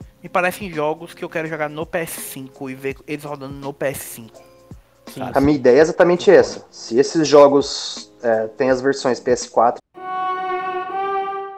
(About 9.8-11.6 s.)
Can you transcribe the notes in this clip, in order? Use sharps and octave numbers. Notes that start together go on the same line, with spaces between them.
F#4
G4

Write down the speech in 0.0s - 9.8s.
me parecem jogos que eu quero jogar no PS5 e ver eles rodando no PS5. Sabe? A minha ideia é exatamente essa. Se esses jogos é, têm as versões PS4